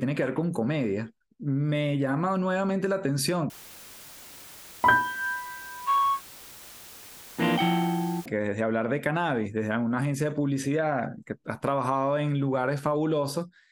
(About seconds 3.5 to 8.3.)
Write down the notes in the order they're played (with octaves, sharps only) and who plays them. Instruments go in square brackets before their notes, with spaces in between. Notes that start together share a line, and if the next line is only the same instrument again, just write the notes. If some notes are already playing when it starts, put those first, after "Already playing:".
[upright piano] B5 G6
[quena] C#6
[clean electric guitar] F2 E3 A#3 B3 D4 F4
F3 E4 F#5 G5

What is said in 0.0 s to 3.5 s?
tiene que ver con comedia. Me llama nuevamente la atención